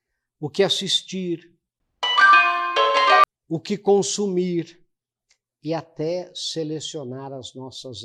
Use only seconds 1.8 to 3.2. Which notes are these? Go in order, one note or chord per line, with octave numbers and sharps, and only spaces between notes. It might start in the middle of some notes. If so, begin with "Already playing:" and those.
B5
D6 F#6 G6
F4
A4 C#5 E5 C6
C#5 A#5 C6
G4 D#5 F#5